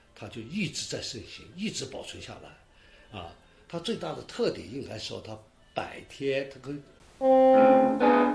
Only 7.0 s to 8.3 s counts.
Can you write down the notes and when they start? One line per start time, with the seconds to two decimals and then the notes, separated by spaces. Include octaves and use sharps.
7.22 C4
7.54 D2 C#3
8.00 B3 D4 G#4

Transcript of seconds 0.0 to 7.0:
它就一直在盛行，一直保存下来，啊，它最大的特点应该说，它白天它可